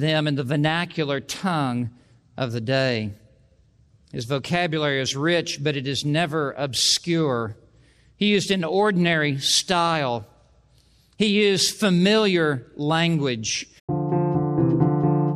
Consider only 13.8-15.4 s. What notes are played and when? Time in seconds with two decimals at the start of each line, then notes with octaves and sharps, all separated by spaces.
13.89 D3 F3
14.12 D3 F3
14.34 D3 F3
14.58 C3 E3
14.73 E3
14.80 D3 F3
15.03 D3 F3